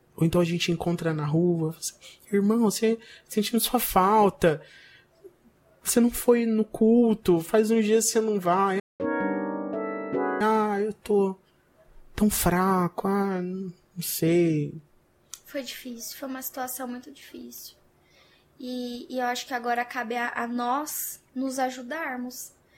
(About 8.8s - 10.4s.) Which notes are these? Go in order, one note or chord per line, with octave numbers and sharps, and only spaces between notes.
B3 C#4 D#4 A#4 C#5
G3 D4
A4 E5
C#4 F#4 G#4 B4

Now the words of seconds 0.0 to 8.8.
ou então a gente encontra na rua, irmão, você sentindo sua falta. Você não foi no culto, faz uns dias que você não vai.